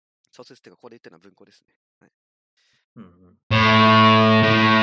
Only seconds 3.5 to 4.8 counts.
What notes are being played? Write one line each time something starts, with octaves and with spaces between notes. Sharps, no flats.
A2
A2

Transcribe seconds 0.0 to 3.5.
小説っていうか、ここで言ってるのは文庫ですね。はい。うんうん。